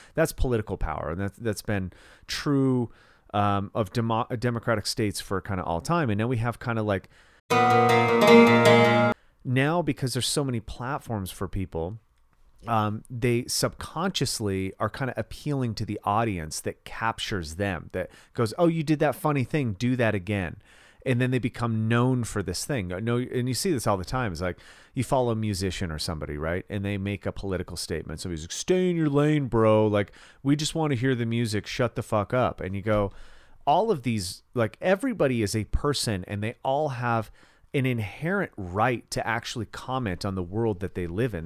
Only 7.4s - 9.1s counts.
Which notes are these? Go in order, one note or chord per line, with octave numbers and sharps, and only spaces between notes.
A#2 B3
A#2
A#2 A#3
A#2
G#3
A#2 A#3
A#2
A#2 G#3
A#2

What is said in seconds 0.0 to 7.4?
That's political power, and that's that's been true um, of demo- democratic states for kind of all time. And now we have kind of like